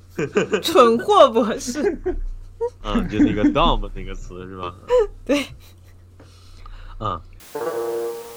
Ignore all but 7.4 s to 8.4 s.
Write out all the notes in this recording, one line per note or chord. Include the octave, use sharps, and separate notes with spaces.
D3
A#2
E3
A#2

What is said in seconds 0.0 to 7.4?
蠢货博士。嗯，就那个 dumb 那个词是吧？对。嗯，